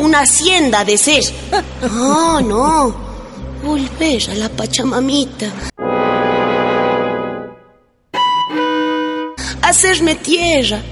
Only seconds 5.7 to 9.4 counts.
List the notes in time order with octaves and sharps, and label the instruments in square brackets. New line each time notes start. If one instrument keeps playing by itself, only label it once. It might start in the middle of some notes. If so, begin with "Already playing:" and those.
[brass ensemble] B1 F2 G3 G#3 G#4 B4
[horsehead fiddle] B5
D#4 B4